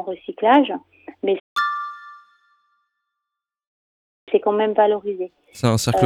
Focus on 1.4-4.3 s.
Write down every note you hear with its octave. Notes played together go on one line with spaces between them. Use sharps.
D6 F6 A6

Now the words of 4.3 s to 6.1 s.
c'est quand même valorisé. C'est un cercle